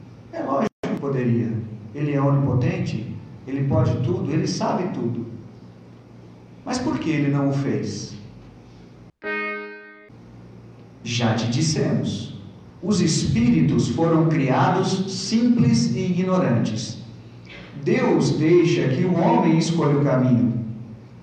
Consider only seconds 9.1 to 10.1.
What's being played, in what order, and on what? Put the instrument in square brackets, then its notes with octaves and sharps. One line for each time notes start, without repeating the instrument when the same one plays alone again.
[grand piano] G#3 [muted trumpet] D#4